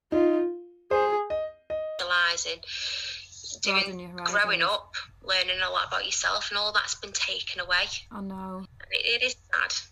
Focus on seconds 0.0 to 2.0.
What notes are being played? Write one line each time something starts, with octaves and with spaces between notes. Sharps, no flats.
D#4 F4
G#4 C5
D#5
D#5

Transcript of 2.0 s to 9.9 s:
socialising, doing growing up, learning a lot about yourself, and all that's been taken away. I know. It, it is sad